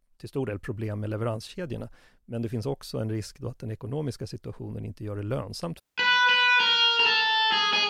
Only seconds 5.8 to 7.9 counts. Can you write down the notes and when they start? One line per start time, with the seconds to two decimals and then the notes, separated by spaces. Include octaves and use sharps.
5.99 B4
6.29 B4
6.60 A#4
7.00 A#4
7.06 A4
7.52 G#4
7.73 G#4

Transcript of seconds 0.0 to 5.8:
till stor del problem med leveranskedjorna. Men det finns också en risk då att den ekonomiska situationen inte gör det lönsamt